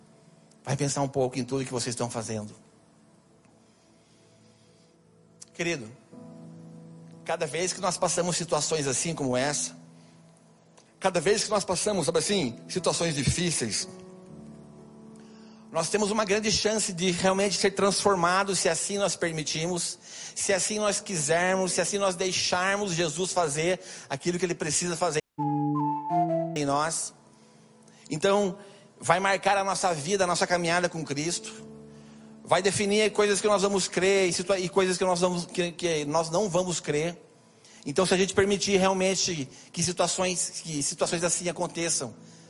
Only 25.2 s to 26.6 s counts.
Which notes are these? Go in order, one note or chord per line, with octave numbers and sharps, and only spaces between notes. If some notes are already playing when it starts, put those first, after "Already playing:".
D3 G#5 A5
C6
A5
E3 F5
E5